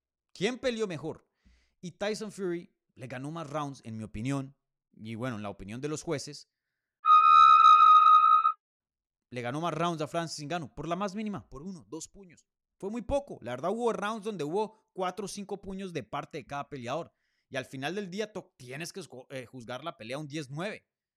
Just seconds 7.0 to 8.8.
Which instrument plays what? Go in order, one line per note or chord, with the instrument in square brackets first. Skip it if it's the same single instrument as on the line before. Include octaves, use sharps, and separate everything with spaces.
[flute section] D#6 E6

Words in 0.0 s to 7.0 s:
quién peleó mejor. Y Tyson Fury le ganó más rounds, en mi opinión, y bueno, en la opinión de los jueces,